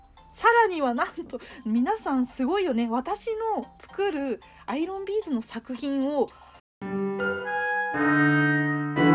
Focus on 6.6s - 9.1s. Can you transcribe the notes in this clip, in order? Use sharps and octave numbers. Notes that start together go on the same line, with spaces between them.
G3
B4 F6
G#5
D3 D#4
D3 E3 F#4 B5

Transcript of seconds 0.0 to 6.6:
さらにはなんと、皆さんすごいよね。私の作るアイロンビーズの作品を